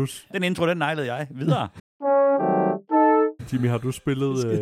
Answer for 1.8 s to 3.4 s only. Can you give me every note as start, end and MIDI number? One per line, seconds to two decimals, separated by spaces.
2.02 2.37 61
2.39 2.72 51
2.39 2.72 54
2.39 2.72 55
2.39 2.72 57
2.39 2.72 60
2.39 2.72 67
2.92 3.26 63
2.92 3.26 69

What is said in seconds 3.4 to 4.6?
Jimmy, har du spillet